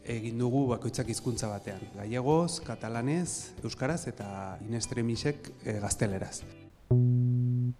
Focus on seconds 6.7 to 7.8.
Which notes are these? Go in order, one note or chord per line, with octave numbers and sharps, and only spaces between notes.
B2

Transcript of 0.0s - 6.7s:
egin dugu bakoitzak hizkuntza batean. Gallegoz, katalanez, euskaraz eta inestremisek e, gazteleraz.